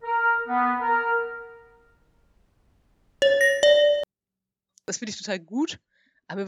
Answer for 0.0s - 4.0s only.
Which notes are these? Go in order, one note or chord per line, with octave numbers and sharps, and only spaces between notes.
A#4
B3
A#4
C#5
A#6
D5